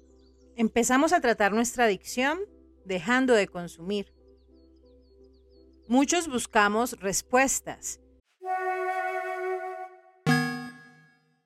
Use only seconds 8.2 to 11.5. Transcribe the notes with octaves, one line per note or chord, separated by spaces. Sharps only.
F#4 E5 F#5
D#3 B3 G#6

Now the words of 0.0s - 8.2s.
Empezamos a tratar nuestra adicción dejando de consumir. Muchos buscamos respuestas,